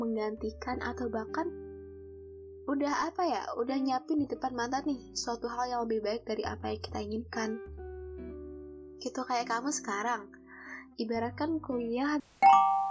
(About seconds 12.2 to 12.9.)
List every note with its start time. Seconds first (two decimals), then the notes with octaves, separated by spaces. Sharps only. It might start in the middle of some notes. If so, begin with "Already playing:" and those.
12.42 G5
12.46 A#5
12.49 C6
12.53 D6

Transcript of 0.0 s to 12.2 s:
menggantikan atau bahkan udah apa ya, udah nyiapin di depan mata nih suatu hal yang lebih baik dari apa yang kita inginkan. Gitu kayak kamu sekarang, ibaratkan kuliah